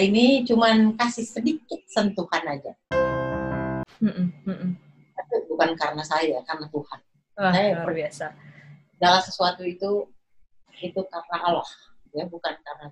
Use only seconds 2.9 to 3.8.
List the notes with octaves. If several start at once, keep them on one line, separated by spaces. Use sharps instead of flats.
C2 C5
C2
C2
C2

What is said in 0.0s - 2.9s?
ini cuman kasih sedikit sentuhan aja.